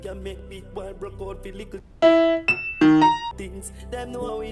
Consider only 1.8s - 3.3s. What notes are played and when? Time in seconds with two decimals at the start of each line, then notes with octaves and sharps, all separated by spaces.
2.02 E4
2.48 E7
2.81 D#3
3.02 A#5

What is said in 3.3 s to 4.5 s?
things. Them know we